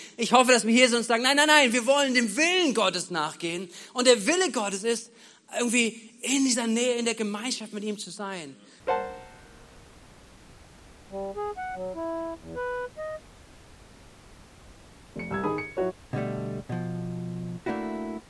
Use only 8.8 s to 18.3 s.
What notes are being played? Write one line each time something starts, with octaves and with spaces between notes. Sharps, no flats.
A#4 C5 F#5 A5
G3
G#4
F#5
F#3
E4
E2
B4
D#5
F1 C#7
C2 E6 G#6
D#3 G#4 G#5 B5 D#6
C#7
F#3 E4 F#4 C#5
B2 D3 G3 A3
B2 F3
A3 A#3 D4 E4 F#4